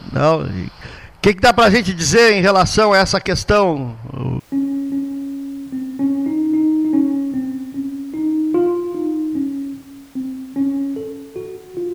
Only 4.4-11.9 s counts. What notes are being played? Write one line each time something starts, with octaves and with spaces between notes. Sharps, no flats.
C#4
C#4
C4
C#4
D#4
D#4
D#4
C#4
C4
C#4
D#4
F4
D#4
C#4
C4
C#4
A4
F#4
F4